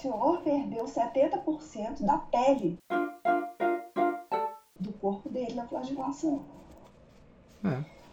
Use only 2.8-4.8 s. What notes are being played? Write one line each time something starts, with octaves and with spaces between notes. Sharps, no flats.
D4 F4 A#4 F5
D4 F4 A#4 F5
D4 F4 A#4 F5
D4 F4 A#4 F5
A4 D5 A5